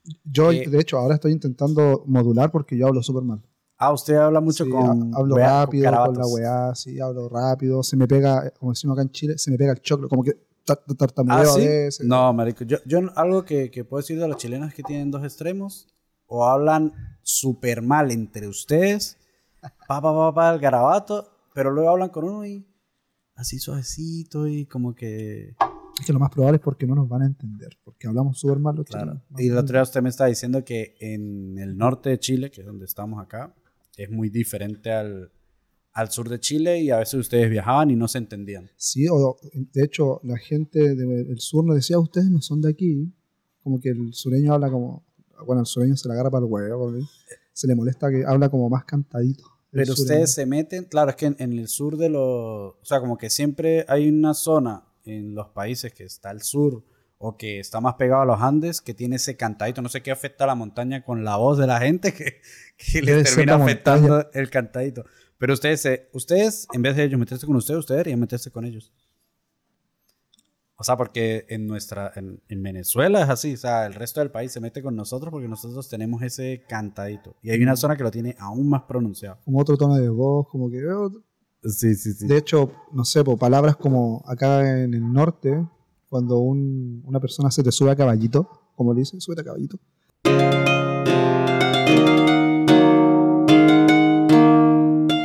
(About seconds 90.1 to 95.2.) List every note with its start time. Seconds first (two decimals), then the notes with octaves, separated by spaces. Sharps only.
90.25 C#3 F3 G#3 D#5
90.39 F5
90.52 F5
90.66 D#5
91.06 C3 F3 G#3
91.47 F5
91.61 F#5
91.73 F5
91.87 D#3 F#3 A#3 D#5
91.97 D#5
92.07 F5
92.17 F5
92.27 F#5
92.68 D#3 F#3 A#3 F#5
93.48 D#3 G#3 F5
93.68 F#5
93.88 F#5
94.29 D#3 A#3
95.09 F5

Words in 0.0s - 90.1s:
Yo, eh, de hecho, ahora estoy intentando modular porque yo hablo súper mal. Ah, usted habla mucho con. Hablo rápido, con, la weá, sí, hablo rápido. Se me pega, como decimos acá en Chile, se me pega el choclo, como que tartamudeo ¿Ah, ¿sí? No, marico. Yo, yo algo que, que, puedo decir de los chilenos es que tienen dos extremos. O hablan súper mal entre ustedes, pa, pa, pa, pa, el garabato, pero luego hablan con uno y así suavecito y como que que lo más probable es porque no nos van a entender, porque hablamos súper mal los claro. Y el otro día usted me está diciendo que en el norte de Chile, que es donde estamos acá, es muy diferente al, al sur de Chile y a veces ustedes viajaban y no se entendían. Sí, o de hecho la gente del sur nos decía, ustedes no son de aquí, como que el sureño habla como, bueno, el sureño se la agarra para el huevo, se le molesta que habla como más cantadito. Pero ustedes se meten, claro, es que en, en el sur de los, o sea, como que siempre hay una zona en los países que está al sur o que está más pegado a los Andes, que tiene ese cantadito. No sé qué afecta a la montaña con la voz de la gente que, que le termina afectando el cantadito. Pero ustedes, eh, ustedes, en vez de ellos meterse con ustedes, ustedes deberían meterse con ellos. O sea, porque en nuestra, en, Venezuela es así, o sea, el resto del país se mete con nosotros porque nosotros tenemos ese cantadito. Y hay una zona que lo tiene aún más pronunciado. Como otro tono de voz, como que oh, Sí, sí, sí. De hecho, no sé, por palabras como acá en el norte, cuando una persona se te sube a caballito, como le dicen, súbete a caballito,